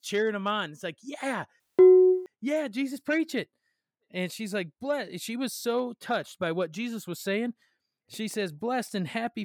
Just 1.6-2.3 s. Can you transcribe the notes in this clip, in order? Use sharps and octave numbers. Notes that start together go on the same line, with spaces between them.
F#4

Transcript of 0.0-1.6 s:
cheering him on it's like yeah